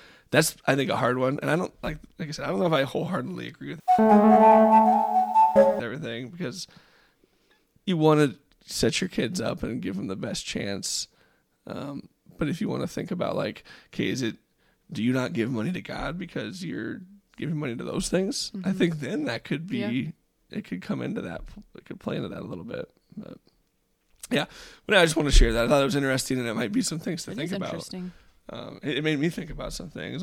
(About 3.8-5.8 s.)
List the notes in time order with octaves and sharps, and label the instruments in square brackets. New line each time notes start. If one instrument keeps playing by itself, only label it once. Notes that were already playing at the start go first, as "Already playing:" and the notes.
[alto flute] F#5
[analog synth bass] A3
[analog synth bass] G#3 [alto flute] G#5
[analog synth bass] A3
[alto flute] F#5
A5
G#5
A5
F#5
G#5
F#5
A5
[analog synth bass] G#3 [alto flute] C#5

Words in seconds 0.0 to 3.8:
that's, I think, a hard one. And I don't like, like I said, I don't know if I wholeheartedly agree with